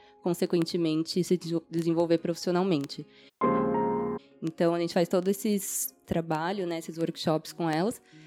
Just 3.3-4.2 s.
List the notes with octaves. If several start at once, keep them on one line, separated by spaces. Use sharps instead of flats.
D#2 C#3 F3 G#3 C4 C6
A#5